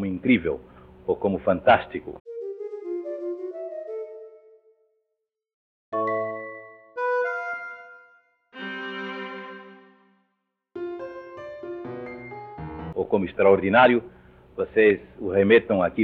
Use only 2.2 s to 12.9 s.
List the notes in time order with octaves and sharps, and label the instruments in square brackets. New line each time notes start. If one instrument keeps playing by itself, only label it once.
[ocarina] A#4
G4
G#4
G#4
F4
D5
F4
F#4
E5
D#5
A4
[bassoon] A2 [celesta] E5 C#6
[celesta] B6
[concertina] B4
F5
[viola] G3 C4
[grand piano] F4
C5
D5
F4
B2
C7
G#4
D#2
E2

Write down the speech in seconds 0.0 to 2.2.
incrível, ou como fantástico,